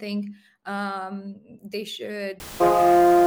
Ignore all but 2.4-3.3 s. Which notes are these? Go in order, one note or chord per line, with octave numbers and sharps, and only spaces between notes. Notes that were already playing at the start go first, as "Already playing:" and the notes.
F3 G#3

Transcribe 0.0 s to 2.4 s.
think um, they should